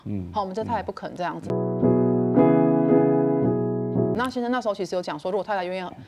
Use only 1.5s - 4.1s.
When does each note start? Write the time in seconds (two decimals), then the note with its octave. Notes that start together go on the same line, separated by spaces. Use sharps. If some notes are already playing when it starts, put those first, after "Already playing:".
Already playing: B2 F#3 B3 E4 G#4
1.81 B2 F#3 B3 E4 G#4
2.35 C#3 E3 B3 E4 G#4
2.88 C#3 E3 B3 E4 G#4
3.41 B2 F#3 E4 G#4
3.95 B2 F#3 E4 G#4